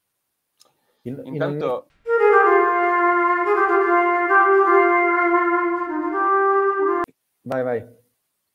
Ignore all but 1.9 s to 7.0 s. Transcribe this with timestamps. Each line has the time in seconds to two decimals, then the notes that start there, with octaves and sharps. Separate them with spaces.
2.06 A#4
2.18 G#4
2.32 G4
2.44 F4
3.45 G#4
3.55 G4
3.67 F4
3.79 F4
4.28 G4
4.53 G4
4.65 F4
5.75 F4
5.88 D#4
5.99 F4
6.11 G4
6.80 D#4
6.85 F4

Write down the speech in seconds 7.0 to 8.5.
In... Vai, vai.